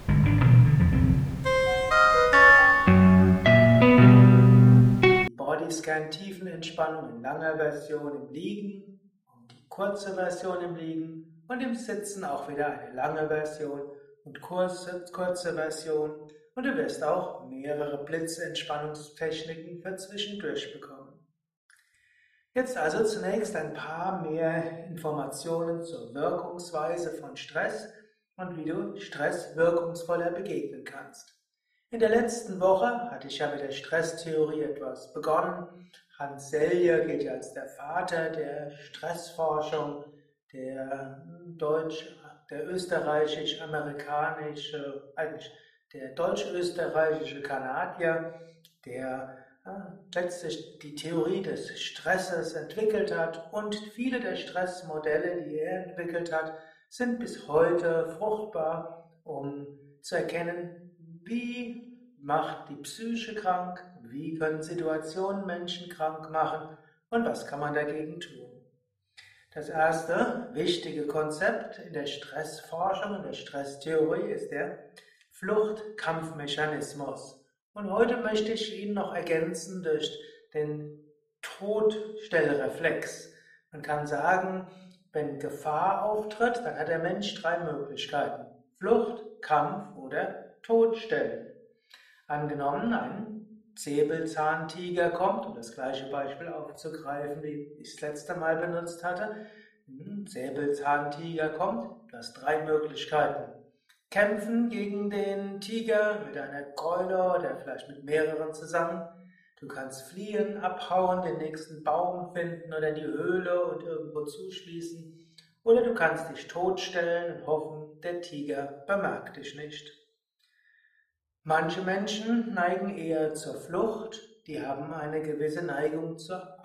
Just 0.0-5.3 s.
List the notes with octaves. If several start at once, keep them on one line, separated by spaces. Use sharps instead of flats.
G1 D2 G#3
G#1 G#2 C#3 D4
A#2 E3 F#3 G#3
D3
E2 F3
B1 F2 C#3 C4
C5
F#5
D#5 F6
B4
C#4 C#6 A6
G5
F#2
A#2 E5
B3
B2 G3
F#4